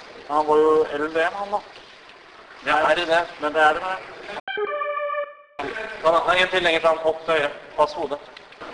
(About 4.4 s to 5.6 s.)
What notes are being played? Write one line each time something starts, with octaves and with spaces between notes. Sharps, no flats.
G5
G#4
D5